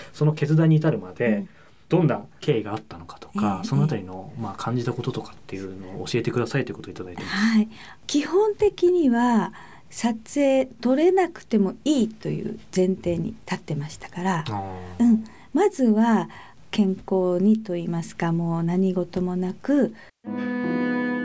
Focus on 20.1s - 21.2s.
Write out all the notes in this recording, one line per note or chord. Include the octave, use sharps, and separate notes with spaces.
G#2 B3
F3 G#3 D#4 F#4